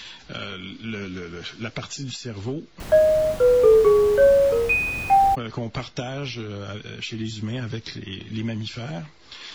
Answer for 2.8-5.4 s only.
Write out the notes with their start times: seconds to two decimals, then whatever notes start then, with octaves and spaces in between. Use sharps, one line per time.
2.92 D#5
3.40 B4
3.63 A4
3.85 G#4
4.18 C#5
4.52 A#4
4.69 D#7
5.10 G5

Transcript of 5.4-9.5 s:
qu'on partage chez les humains avec les, les mammifères,